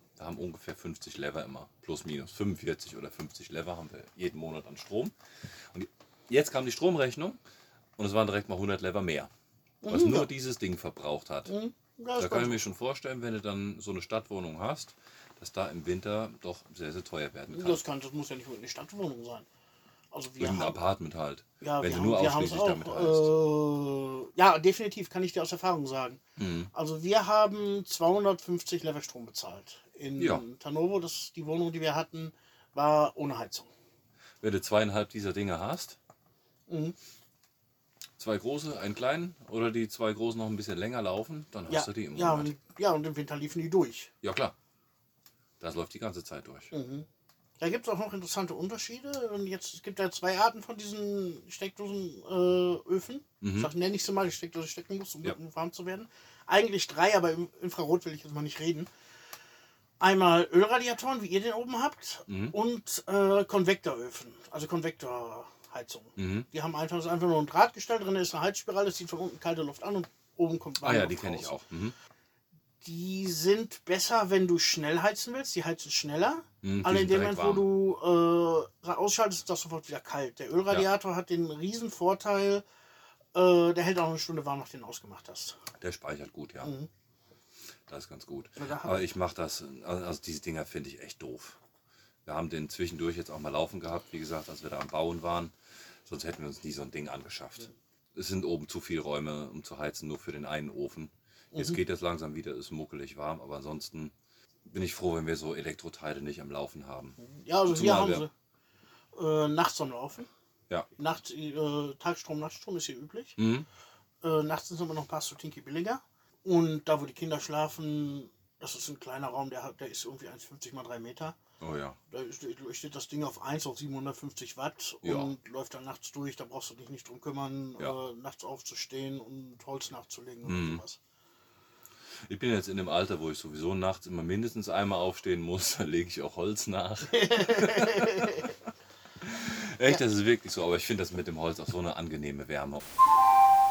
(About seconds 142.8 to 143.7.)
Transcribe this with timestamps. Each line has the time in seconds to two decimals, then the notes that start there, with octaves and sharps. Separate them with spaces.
142.99 C6
143.07 A5
143.16 G5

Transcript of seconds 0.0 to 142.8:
Da haben ungefähr 50 Lever immer, plus minus 45 oder 50 Lever haben wir jeden Monat an Strom. Und jetzt kam die Stromrechnung und es waren direkt mal 100 Lever mehr. Was Mhm, nur dieses Ding verbraucht hat. Ja, Da kann ich mir schon vorstellen, wenn du dann so eine Stadtwohnung hast, dass da im Winter doch sehr, sehr teuer werden kann. das, kann, das muss ja nicht nur eine Stadtwohnung sein. Also wir haben, Apartment halt. ja, wenn wir du haben, nur ausschließlich damit heizt. auch, äh, ja, definitiv kann ich dir aus Erfahrung sagen. Mhm. Also wir haben 250 Level Strom bezahlt. In Ja. Tanovo, das die Wohnung, die wir hatten, war ohne Heizung. Wenn du zweieinhalb dieser Dinge hast, Mhm. zwei große, einen kleinen oder die zwei großen noch ein bisschen länger laufen, dann hast Ja, du die im ja, Monat. und, ja, und im Winter liefen die durch. Ja klar. Das läuft die ganze Zeit durch. Da gibt es auch noch interessante Unterschiede. Und jetzt es gibt ja zwei Arten von diesen Steckdosenöfen. Äh, Öfen. Ich nenne ich sie mal, die Steckdose stecken muss, um Ja. warm zu werden. Eigentlich drei, aber im Infrarot will ich jetzt mal nicht reden. Einmal Ölradiatoren, wie ihr den oben habt, und äh, Konvektoröfen, also Konvektorheizung. Mhm. Die haben einfach, das ist einfach nur ein Drahtgestell drin, ist eine Heizspirale, es zieht von unten kalte Luft an und oben kommt Ah warme ja, die kenne ich auch. Mhm. Die sind besser, wenn du schnell heizen willst. Die heizen schneller. Mhm, Aber in dem Moment, wo du äh, ausschaltest, ist das sofort wieder kalt. Der Ölradiator hat den riesen Vorteil, äh, der hält auch eine Stunde warm, nachdem du ausgemacht hast. Der speichert gut, ja. Das ist ganz gut. Ja, Aber ich mache das, also diese Dinger finde ich echt doof. Wir haben den zwischendurch jetzt auch mal laufen gehabt, wie gesagt, als wir da am Bauen waren. Sonst hätten wir uns nie so ein Ding angeschafft. Es sind oben zu viele Räume, um zu heizen, nur für den einen Ofen. Jetzt geht es langsam wieder, ist muckelig warm, aber ansonsten bin ich froh, wenn wir so Elektroteile nicht am Laufen haben. Ja, also hier haben sie äh, nachts am Laufen. Ja. Nacht, äh, Tagstrom, Nachtstrom ist hier üblich. Mhm. Äh, nachts sind immer noch ein paar Stutinki billiger. Und da, wo die Kinder schlafen, das ist ein kleiner Raum, der, der ist irgendwie 1,50 mal 3 Meter. Oh ja. Da steht, das Ding auf 1 auf 750 Watt Ja. und läuft dann nachts durch. Da brauchst du dich nicht drum kümmern, Ja. äh, nachts aufzustehen und Holz nachzulegen oder Mhm. sowas. Ich bin jetzt in dem Alter, wo ich sowieso nachts immer mindestens einmal aufstehen muss. Dann lege ich auch Holz nach. Echt, das ist wirklich so. Aber ich finde das mit dem Holz auch so eine angenehme Wärme.